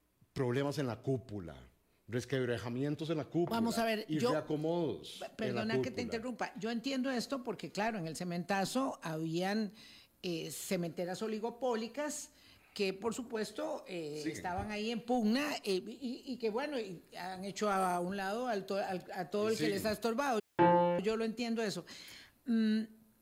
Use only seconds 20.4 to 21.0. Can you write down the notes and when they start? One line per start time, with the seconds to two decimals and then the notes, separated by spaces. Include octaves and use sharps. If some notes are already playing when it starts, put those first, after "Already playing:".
20.59 F3